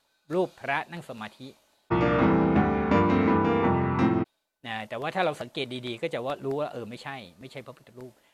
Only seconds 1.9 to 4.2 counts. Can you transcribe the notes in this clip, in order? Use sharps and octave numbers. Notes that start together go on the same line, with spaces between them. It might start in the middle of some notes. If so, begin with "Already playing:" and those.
Already playing: C2 A#2 F3
A#3 D4
E2 E3 G3 A3 C4
D2 D3 G3
G2 F3 A#3 D4
A3 C4
G2 E3 G3 A3
A#3
F2 C3 G3
A2 F3 A3 C4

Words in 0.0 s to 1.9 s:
รูปพระนั่งสมาธิ